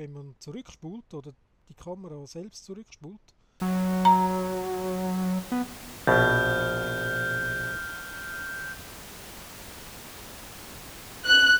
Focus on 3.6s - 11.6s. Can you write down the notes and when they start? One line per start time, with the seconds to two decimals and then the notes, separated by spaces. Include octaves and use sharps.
3.61 F#3
4.05 A#5
5.52 B3
6.07 A#1 B2 F6 G6
11.26 F#6